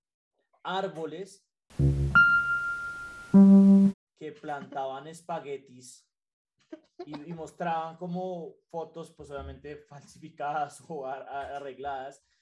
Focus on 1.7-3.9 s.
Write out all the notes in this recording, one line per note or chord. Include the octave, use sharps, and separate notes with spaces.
C#2
F6
G3